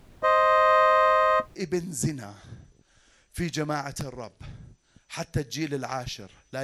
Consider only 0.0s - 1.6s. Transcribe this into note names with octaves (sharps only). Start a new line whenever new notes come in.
C5 D#5